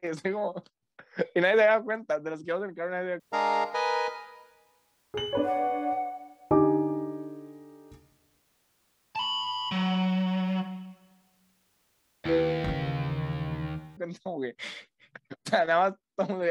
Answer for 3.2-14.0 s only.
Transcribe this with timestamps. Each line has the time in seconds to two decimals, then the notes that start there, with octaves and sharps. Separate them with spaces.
3.33 G#3 D4 G#4 A#4 F5 A#5
3.74 A#4 B4 D#5 G#5
5.14 G#4 F#7
5.33 D4 B4 C#5
5.45 F#5
6.51 D3 D#4 G4 G#5 D6
9.16 A5 B5
9.72 F#3
12.25 D#2 E4 G4 B4
12.64 C#3 E3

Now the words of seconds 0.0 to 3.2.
Estoy como... Y nadie se da cuenta, de los que íbamos en el carro nadie se da